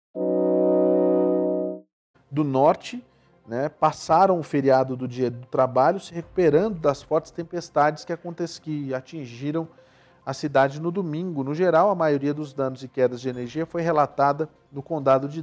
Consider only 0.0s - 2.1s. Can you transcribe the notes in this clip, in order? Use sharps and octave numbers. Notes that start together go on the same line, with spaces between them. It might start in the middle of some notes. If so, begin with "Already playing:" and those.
F#3 C#4 D#4 B4 D#5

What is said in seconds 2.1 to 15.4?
do norte né, passaram o feriado do dia do trabalho se recuperando das fortes tempestades que, que atingiram a cidade no domingo. No geral, a maioria dos danos e quedas de energia foi relatada no condado de